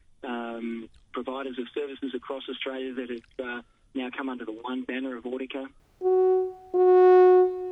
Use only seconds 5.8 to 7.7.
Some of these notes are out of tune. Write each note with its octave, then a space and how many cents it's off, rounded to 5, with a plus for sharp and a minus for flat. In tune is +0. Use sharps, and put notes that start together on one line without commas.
F#4 +10
F#4 -20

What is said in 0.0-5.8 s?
um, providers of services across Australia that have uh, now come under the one banner of Audika.